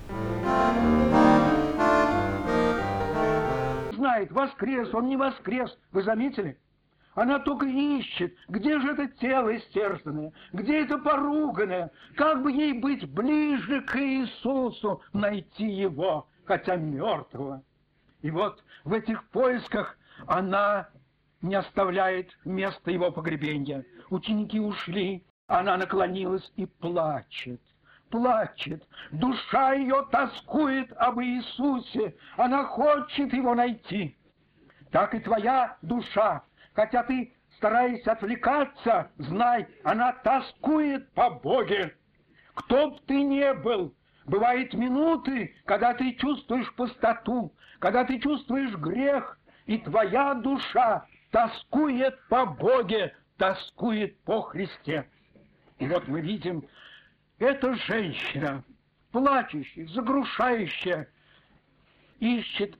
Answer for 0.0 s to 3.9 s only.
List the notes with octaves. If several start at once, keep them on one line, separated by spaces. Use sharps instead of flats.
A2 G3
F3
G3 A3 C4 F4
A#3
D#2 A#3
C4
D#3 G3 A#3 D#4
D4
D3 D#4
A3 D4 F4
G2 F4
F3 A#3 D#4 A#4
G2 G4
A#4
D#3 A3
A4
C3 G4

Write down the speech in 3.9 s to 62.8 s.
знает, воскрес, он не воскрес. Вы заметили? Она только ищет, где же это тело истерзанное, где это поруганное, как бы ей быть ближе к Иисусу, найти его, хотя мертвого. И вот в этих поисках она не оставляет места его погребения. Ученики ушли, она наклонилась и плачет плачет, душа ее тоскует об Иисусе, она хочет его найти. Так и твоя душа, хотя ты стараясь отвлекаться, знай, она тоскует по Боге. Кто б ты не был, бывают минуты, когда ты чувствуешь пустоту, когда ты чувствуешь грех, и твоя душа тоскует по Боге, тоскует по Христе. И вот мы видим, эта женщина, плачущая, загрушающая, ищет